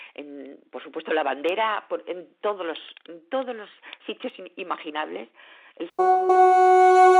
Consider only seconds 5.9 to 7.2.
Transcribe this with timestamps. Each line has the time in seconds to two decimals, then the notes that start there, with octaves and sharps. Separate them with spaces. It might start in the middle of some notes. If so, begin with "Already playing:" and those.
5.99 F#4
6.29 F#4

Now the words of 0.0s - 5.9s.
en, por supuesto la bandera, por, en todos los, en todos los sitios imaginables, el